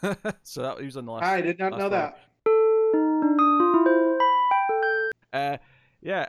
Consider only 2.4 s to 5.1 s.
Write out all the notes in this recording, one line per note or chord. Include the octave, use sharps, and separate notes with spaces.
A4
D#4
D4
D#6
F4
E4
C5
B5
G5
A4
G6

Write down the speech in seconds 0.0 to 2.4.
so that he was on the list. I did not know one. that.